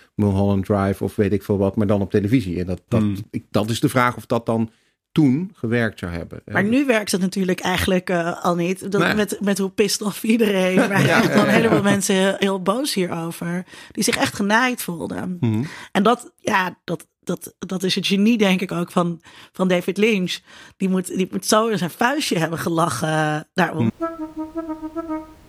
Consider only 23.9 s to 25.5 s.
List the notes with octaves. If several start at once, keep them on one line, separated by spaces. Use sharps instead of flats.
E4
D#4
D#4
E4
D#4
D#4
E4
D#4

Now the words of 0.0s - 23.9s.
Mulholland Drive of weet ik veel wat, maar dan op televisie. En dat, dat, Hmm. ik, dat is de vraag of dat dan toen gewerkt zou hebben. Maar nu werkt het natuurlijk eigenlijk eh, al niet. Dat, Nee. met, met hoe pissed off iedereen. Maar Ja, echt ja, helemaal mensen heel, heel boos hierover. Die zich echt genaaid voelden. Mhm. En dat, ja, dat, dat, dat is het genie denk ik ook van, van David Lynch. Die moet, die moet zo in zijn vuistje hebben gelachen daarom.